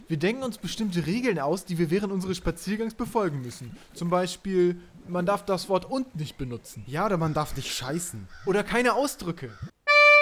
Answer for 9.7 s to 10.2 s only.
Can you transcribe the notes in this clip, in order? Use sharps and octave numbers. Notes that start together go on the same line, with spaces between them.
D5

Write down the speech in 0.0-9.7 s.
Wir denken uns bestimmte Regeln aus, die wir während unseres Spaziergangs befolgen müssen. Zum Beispiel, man darf das Wort und nicht benutzen. Ja, oder man darf nicht scheißen. Oder keine Ausdrücke.